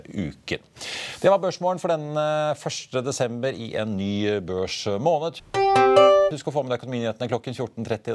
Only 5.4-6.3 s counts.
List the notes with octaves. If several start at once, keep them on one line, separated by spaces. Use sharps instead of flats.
G4
C4
D5